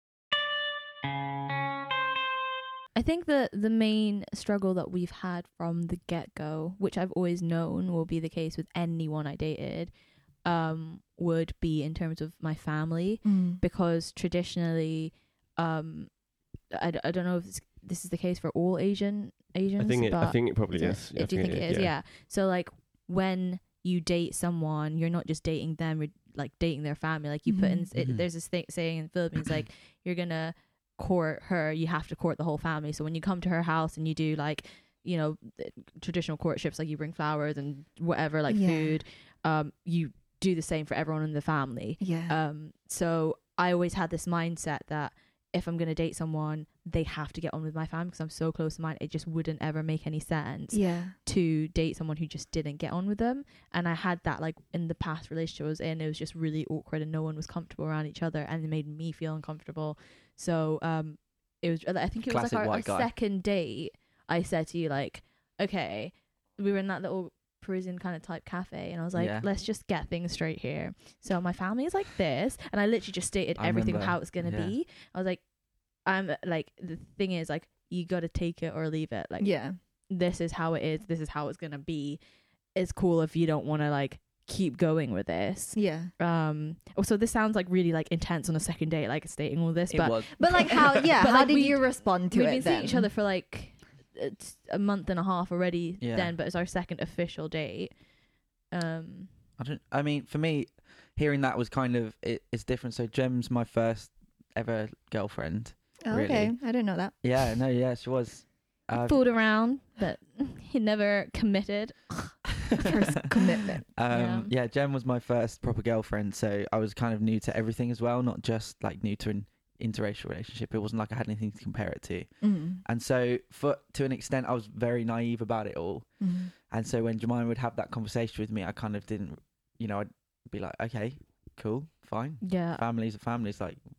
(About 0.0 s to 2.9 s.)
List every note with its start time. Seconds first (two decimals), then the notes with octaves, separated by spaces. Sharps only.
0.33 D5
1.04 C#3
1.50 C#4
1.91 C5
2.16 C5